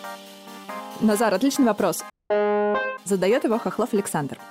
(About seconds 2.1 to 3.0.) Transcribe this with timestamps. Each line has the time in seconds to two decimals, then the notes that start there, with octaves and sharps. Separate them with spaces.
2.30 G#3
2.75 C5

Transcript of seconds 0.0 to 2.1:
Назар, отличный вопрос.